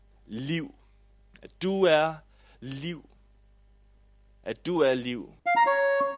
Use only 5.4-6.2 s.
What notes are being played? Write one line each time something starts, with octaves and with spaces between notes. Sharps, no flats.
F5
A#5
C#5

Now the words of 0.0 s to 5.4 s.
liv. At du er liv. At du er liv.